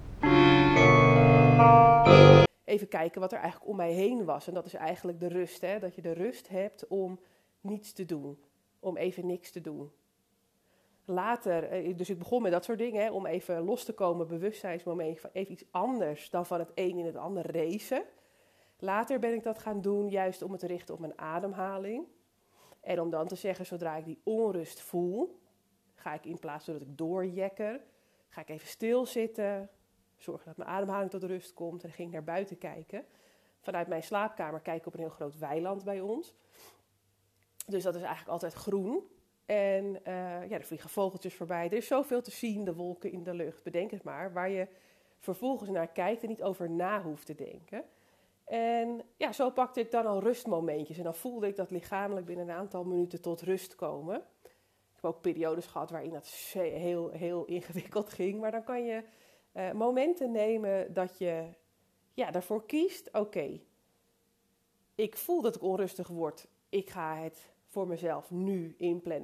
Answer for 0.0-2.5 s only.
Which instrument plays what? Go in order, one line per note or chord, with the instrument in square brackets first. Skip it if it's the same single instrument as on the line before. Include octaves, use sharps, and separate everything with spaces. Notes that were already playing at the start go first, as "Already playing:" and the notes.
[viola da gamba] C#3 F#3 F4 [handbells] D4 F#4
[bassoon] F#2 [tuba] B2 [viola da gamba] D3 [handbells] C#6 B6 C#7
[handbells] F5
[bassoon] A#3
[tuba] G1 [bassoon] F3 [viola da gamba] D4 G#4 A#4 [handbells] D#6 E6 D7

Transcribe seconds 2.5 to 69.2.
even kijken wat er eigenlijk om mij heen was. En dat is eigenlijk de rust, hè? dat je de rust hebt om niets te doen. Om even niks te doen. Later, eh, dus ik begon met dat soort dingen, hè, om even los te komen, bewustzijnsmoment even iets anders dan van het een in het ander racen. Later ben ik dat gaan doen, juist om het te richten op mijn ademhaling. En om dan te zeggen, zodra ik die onrust voel, ga ik in plaats van dat ik doorjekker, ga ik even stilzitten, zorgen dat mijn ademhaling tot rust komt. En ging naar buiten kijken. Vanuit mijn slaapkamer kijk ik op een heel groot weiland bij ons. Dus dat is eigenlijk altijd groen. En uh, ja, er vliegen vogeltjes voorbij. Er is zoveel te zien, de wolken in de lucht, bedenk het maar. Waar je vervolgens naar kijkt en niet over na hoeft te denken. En ja, zo pakte ik dan al rustmomentjes. En dan voelde ik dat lichamelijk binnen een aantal minuten tot rust komen. Ik heb ook periodes gehad waarin dat heel, heel ingewikkeld ging. Maar dan kan je uh, momenten nemen dat je ja, daarvoor kiest: oké, ik voel dat ik onrustig word. Ik ga het voor mezelf nu inplannen.